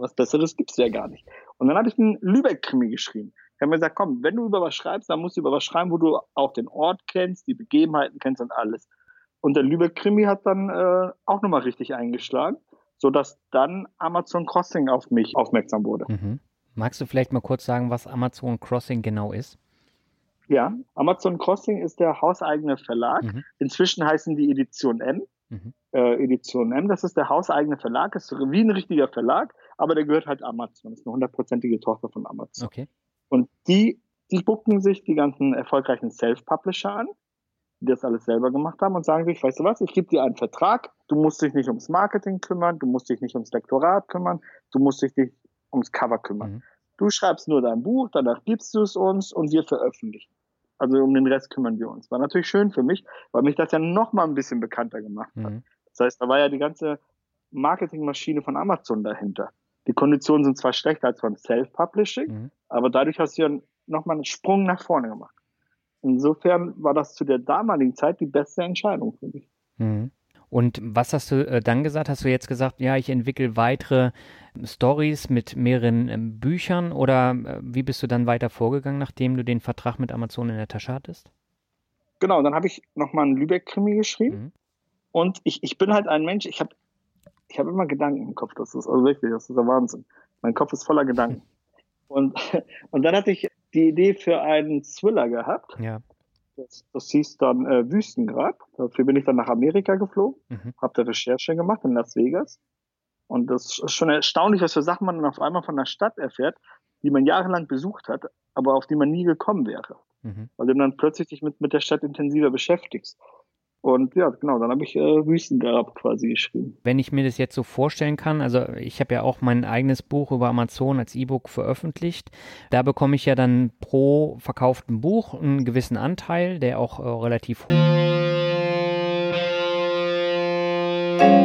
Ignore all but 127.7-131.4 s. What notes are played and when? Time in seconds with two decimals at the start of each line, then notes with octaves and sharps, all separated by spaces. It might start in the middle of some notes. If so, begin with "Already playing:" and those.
Already playing: D#3 F3 A#3 F4
129.32 F3
131.19 G3 C#4 G#4 C#5 F5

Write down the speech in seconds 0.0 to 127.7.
Was Besseres gibt's ja gar nicht. Und dann habe ich einen Lübeck-Krimi geschrieben. Ich habe mir gesagt, komm, wenn du über was schreibst, dann musst du über was schreiben, wo du auch den Ort kennst, die Begebenheiten kennst und alles. Und der Lübeck-Krimi hat dann äh, auch nochmal richtig eingeschlagen, sodass dann Amazon Crossing auf mich aufmerksam wurde. Mhm. Magst du vielleicht mal kurz sagen, was Amazon Crossing genau ist? Ja, Amazon Crossing ist der hauseigene Verlag. Mhm. Inzwischen heißen die Edition M. Mhm. Äh, Edition M. Das ist der hauseigene Verlag, ist wie ein richtiger Verlag, aber der gehört halt Amazon. Das ist eine hundertprozentige Tochter von Amazon. Okay. Und die, die bucken sich die ganzen erfolgreichen Self-Publisher an, die das alles selber gemacht haben und sagen sich, weißt du was, ich gebe dir einen Vertrag, du musst dich nicht ums Marketing kümmern, du musst dich nicht ums Lektorat kümmern, du musst dich nicht ums Cover kümmern. Mhm. Du schreibst nur dein Buch, danach gibst du es uns und wir veröffentlichen. Also um den Rest kümmern wir uns. War natürlich schön für mich, weil mich das ja noch mal ein bisschen bekannter gemacht hat. Mhm. Das heißt, da war ja die ganze Marketingmaschine von Amazon dahinter. Die Konditionen sind zwar schlechter als beim Self-Publishing, mhm. aber dadurch hast du ja noch mal einen Sprung nach vorne gemacht. Insofern war das zu der damaligen Zeit die beste Entscheidung für mich. Mhm. Und was hast du äh, dann gesagt? Hast du jetzt gesagt, ja, ich entwickle weitere Stories mit mehreren äh, Büchern oder äh, wie bist du dann weiter vorgegangen, nachdem du den Vertrag mit Amazon in der Tasche hattest? Genau, dann habe ich nochmal einen Lübeck-Krimi geschrieben. Mhm. Und ich, ich bin halt ein Mensch, ich habe ich hab immer Gedanken im Kopf. Das ist also wirklich, das ist der Wahnsinn. Mein Kopf ist voller Gedanken. und, und dann hatte ich die Idee für einen Thriller gehabt. Ja. Das, das hieß dann äh, Wüstengrab. Dafür bin ich dann nach Amerika geflogen, mhm. habe da Recherche gemacht in Las Vegas. Und das ist schon erstaunlich, was für Sachen man dann auf einmal von der Stadt erfährt, die man jahrelang besucht hat, aber auf die man nie gekommen wäre. Mhm. Weil du dann plötzlich dich mit, mit der Stadt intensiver beschäftigst. Und ja, genau, dann habe ich äh, Wüstengrab quasi geschrieben. Wenn ich mir das jetzt so vorstellen kann, also ich habe ja auch mein eigenes Buch über Amazon als E-Book veröffentlicht. Da bekomme ich ja dann pro verkauften Buch einen gewissen Anteil, der auch äh, relativ